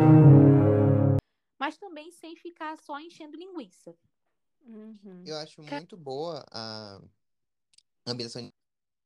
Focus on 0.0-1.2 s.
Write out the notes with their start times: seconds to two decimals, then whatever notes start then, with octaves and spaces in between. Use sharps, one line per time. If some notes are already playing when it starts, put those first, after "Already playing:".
Already playing: B2 D#3
0.23 G#2 C#3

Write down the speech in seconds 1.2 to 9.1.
mas também sem ficar só enchendo linguiça. Uhum. Eu acho muito boa a ambientação,